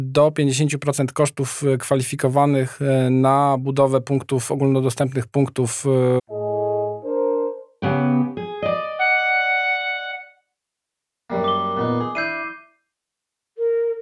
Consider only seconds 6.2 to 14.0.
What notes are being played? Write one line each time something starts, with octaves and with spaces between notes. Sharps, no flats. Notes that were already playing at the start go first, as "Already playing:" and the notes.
A2 G#4 D#5
D4 A#4 C5
C#3 B3 G4
G#4
D5 D#5
F#5
F#2 G3 A#3
D6 G7
A#2 B3 D#4
G#4
D4 E4 G6 C7 D#7
A#4